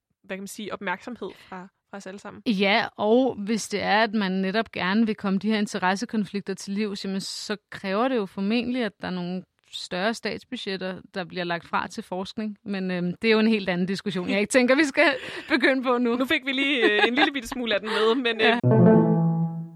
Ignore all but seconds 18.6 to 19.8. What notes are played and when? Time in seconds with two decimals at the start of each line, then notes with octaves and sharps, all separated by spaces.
18.64 B2
18.71 A3
18.79 F3
18.86 A3
18.94 E3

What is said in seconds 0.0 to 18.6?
hvad kan man sige, opmærksomhed fra, fra os alle sammen. Ja, og hvis det er, at man netop gerne vil komme de her interessekonflikter til liv, jamen, så kræver det jo formentlig, at der er nogle større statsbudgetter, der bliver lagt fra til forskning. Men øhm, det er jo en helt anden diskussion, jeg ikke tænker, vi skal begynde på nu. Nu fik vi lige øh, en lille bitte smule af den med, men øh, ja.